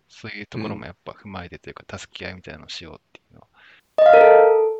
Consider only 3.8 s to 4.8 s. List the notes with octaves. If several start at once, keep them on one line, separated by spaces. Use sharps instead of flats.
D#5
F5
A#4
A4